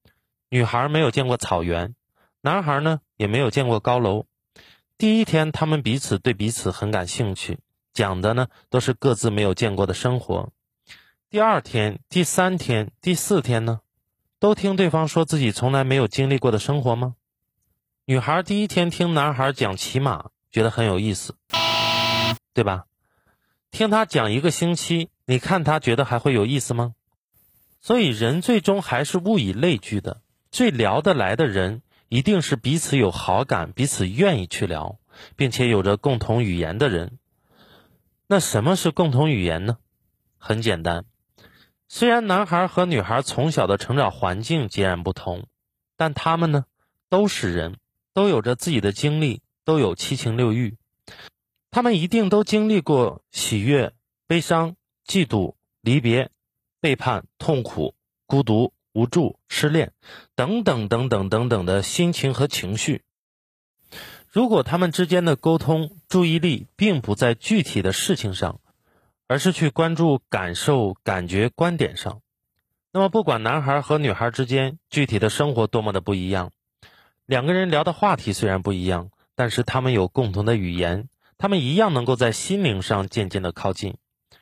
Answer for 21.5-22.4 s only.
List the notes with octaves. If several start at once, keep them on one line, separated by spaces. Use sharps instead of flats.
A#2 E4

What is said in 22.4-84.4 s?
对吧？听他讲一个星期。你看他觉得还会有意思吗？所以人最终还是物以类聚的，最聊得来的人一定是彼此有好感、彼此愿意去聊，并且有着共同语言的人。那什么是共同语言呢？很简单，虽然男孩和女孩从小的成长环境截然不同，但他们呢都是人，都有着自己的经历，都有七情六欲，他们一定都经历过喜悦、悲伤。嫉妒、离别、背叛、痛苦、孤独、无助、失恋，等等等等等等的心情和情绪。如果他们之间的沟通注意力并不在具体的事情上，而是去关注感受、感觉、观点上，那么不管男孩和女孩之间具体的生活多么的不一样，两个人聊的话题虽然不一样，但是他们有共同的语言，他们一样能够在心灵上渐渐的靠近。